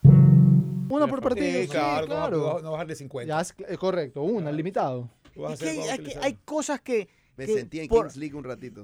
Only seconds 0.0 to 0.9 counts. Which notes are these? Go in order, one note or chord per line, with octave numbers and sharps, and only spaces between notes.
C#3 E3 F#3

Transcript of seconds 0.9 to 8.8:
Una por partido. Sí, Sí, claro. No, bajar de 50. ya es eh, correcto, una, limitado. Que hay, hay utilizar- hay cosas que... Me que sentí en por- Kings League un ratito.